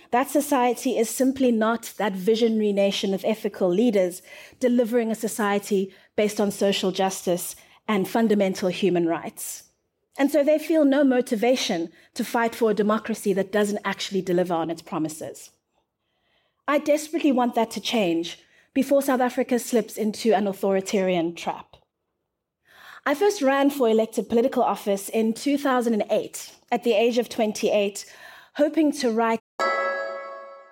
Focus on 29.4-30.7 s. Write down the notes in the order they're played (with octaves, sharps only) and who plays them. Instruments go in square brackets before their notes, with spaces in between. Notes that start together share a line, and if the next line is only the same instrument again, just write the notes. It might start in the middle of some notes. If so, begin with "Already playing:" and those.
[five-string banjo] C#5 E5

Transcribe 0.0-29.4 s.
that society is simply not that visionary nation of ethical leaders delivering a society based on social justice and fundamental human rights. And so they feel no motivation to fight for a democracy that doesn't actually deliver on its promises. I desperately want that to change before South Africa slips into an authoritarian trap. I first ran for elected political office in 2008 at the age of 28, hoping to right